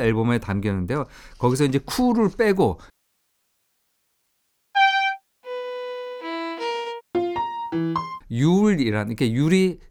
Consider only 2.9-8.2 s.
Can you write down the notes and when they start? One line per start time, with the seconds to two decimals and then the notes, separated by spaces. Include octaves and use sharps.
4.75 G5
5.45 B4
6.23 E4
6.59 A#4
7.15 F4
7.36 A#5
7.72 E3
7.96 C6